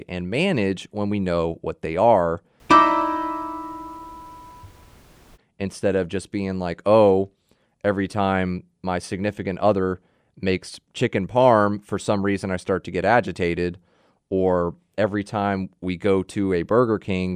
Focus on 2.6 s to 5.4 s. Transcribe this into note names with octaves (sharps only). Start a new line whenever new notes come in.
D#4 E4 D5 B5 D6 E6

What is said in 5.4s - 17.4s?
instead of just being like, oh, every time my significant other makes chicken parm, for some reason I start to get agitated. Or every time we go to a Burger King,